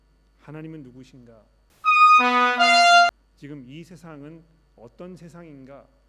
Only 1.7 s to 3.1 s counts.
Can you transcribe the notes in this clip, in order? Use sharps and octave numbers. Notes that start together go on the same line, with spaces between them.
D#6
B3
F5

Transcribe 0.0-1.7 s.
하나님은 누구신가?